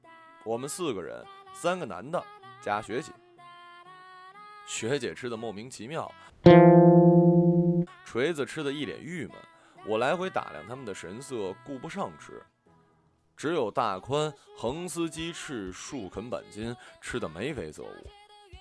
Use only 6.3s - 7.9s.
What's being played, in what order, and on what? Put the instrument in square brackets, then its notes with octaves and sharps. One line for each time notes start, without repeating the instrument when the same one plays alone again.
[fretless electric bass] E3 F3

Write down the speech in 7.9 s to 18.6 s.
锤子吃的一脸郁闷。我来回打量他们的神色，顾不上吃。只有大宽横撕鸡翅，竖啃板筋，吃的眉飞色舞。